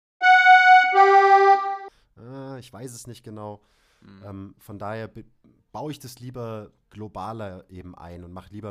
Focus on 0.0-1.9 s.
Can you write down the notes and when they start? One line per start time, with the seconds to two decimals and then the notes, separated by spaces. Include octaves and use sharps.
0.22 F#5
0.94 G4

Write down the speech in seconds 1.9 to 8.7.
Äh, ich weiß es nicht genau. Mhm. Ähm, von daher baue ich das lieber globaler eben ein und mache lieber